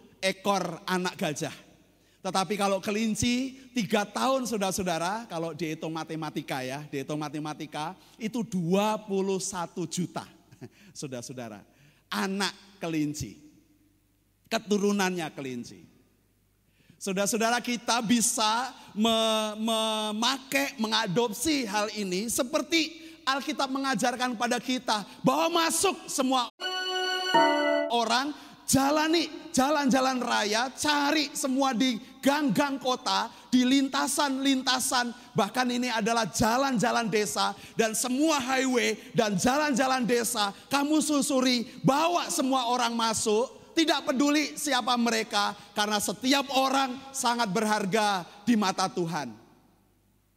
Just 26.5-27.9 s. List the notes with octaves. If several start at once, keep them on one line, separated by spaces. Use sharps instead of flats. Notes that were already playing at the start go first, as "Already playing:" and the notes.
F#4 F#6
D4 E4 E5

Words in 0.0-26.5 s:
ekor anak gajah. Tetapi kalau kelinci tiga tahun saudara-saudara, kalau dihitung matematika ya, dihitung matematika itu 21 juta. Saudara-saudara, anak kelinci. Keturunannya kelinci. Saudara-saudara kita bisa memakai, mengadopsi hal ini seperti Alkitab mengajarkan pada kita bahwa masuk semua